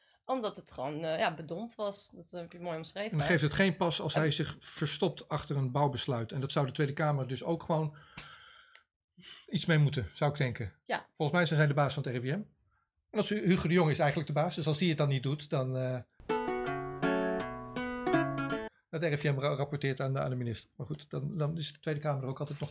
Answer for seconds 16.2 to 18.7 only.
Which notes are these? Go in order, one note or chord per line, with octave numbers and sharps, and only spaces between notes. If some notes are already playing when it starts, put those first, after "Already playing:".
B3 A4
F#4
C#3
F#3 A3 C#4
B2
B3
F#4
C#3 E4
C#4
A3 C#4